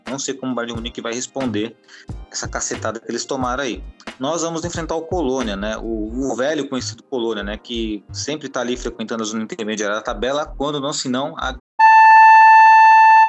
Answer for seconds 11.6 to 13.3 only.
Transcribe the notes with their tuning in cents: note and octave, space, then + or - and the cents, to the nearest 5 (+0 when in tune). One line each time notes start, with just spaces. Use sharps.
A5 +10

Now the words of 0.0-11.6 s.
Não sei como o Bayern de Munique vai responder essa cacetada que eles tomaram aí. Nós vamos enfrentar o Colônia, né? O, o velho conhecido Colônia, né? Que sempre está ali frequentando a zona intermediária da tabela, quando não, se não, a,